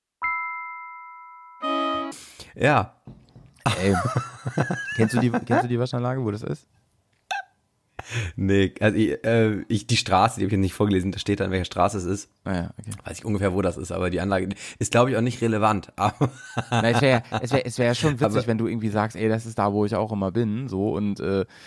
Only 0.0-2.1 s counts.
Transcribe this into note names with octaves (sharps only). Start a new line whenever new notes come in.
B5 E6 C7
C#4 E4 D#5